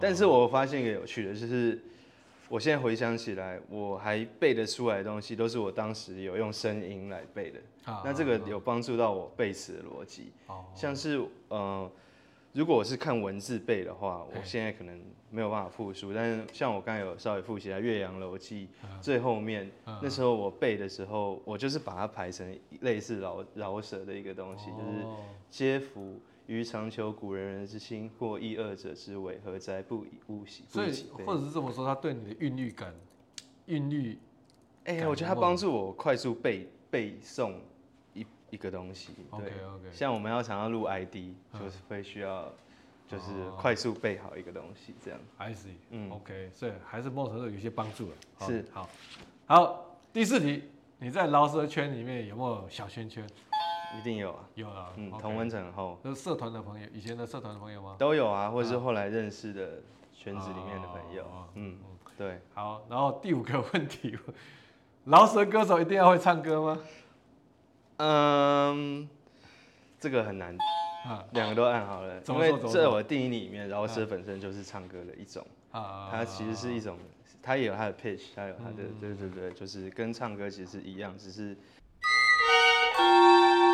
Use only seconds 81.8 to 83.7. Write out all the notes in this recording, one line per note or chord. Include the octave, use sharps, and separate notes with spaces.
D#6 B6 C7
A#4 F#5
F4 G5 A5 A#5 C#6